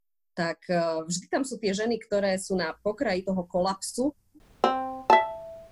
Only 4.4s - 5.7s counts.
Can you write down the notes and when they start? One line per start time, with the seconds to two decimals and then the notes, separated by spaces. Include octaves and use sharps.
4.64 C4
5.10 E5 A5